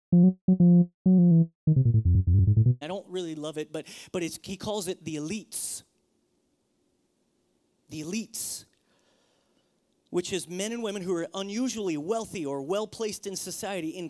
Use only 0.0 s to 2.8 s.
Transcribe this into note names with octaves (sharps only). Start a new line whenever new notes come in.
F3
F#3
F#3
F3
F#3
F3
E3
D#3
C3
A#2
A2
F2
F#2
F2
G2
F#2
G#2
A2
B2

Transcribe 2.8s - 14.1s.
I don't really love it, but, but it's, he calls it the elites the elites, which is men and women who are unusually wealthy or well placed in society, in